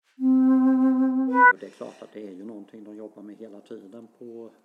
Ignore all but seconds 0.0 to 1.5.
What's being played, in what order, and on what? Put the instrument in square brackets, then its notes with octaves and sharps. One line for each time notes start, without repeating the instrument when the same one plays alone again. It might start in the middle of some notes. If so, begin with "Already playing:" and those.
[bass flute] C4
[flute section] B4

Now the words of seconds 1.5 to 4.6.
och det är klart att det är ju någonting de jobbar med hela tiden på